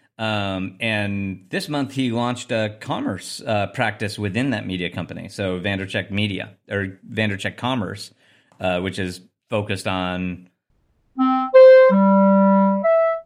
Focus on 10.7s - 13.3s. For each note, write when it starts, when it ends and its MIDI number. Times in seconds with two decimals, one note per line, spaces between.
11.17 11.44 60
11.54 11.88 72
11.91 12.77 55
12.83 13.12 76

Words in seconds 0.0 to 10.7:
um, and this month he launched a commerce uh, practice within that media company. So Vaynerchuk Media or Vaynerchuk Commerce, uh, which is focused on